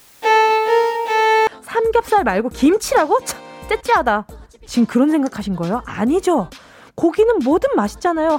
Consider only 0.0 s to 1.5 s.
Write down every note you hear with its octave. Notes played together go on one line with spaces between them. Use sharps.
A4
A#4
A4